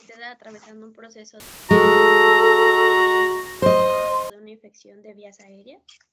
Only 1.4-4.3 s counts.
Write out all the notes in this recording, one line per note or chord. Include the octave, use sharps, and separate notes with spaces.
G#3 F#4 A4 A#5
C5 D#5 C6